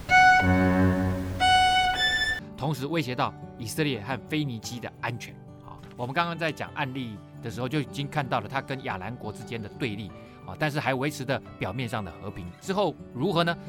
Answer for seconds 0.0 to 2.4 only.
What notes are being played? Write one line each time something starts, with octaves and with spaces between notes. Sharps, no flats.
F#5
F#2
F#5
A6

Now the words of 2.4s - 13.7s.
同时威胁到以色列和腓尼基的安全啊。我们刚刚在讲案例的时候就已经看到了他跟亚兰国之间的对立啊，但是还维持着表面上的和平。之后如何呢？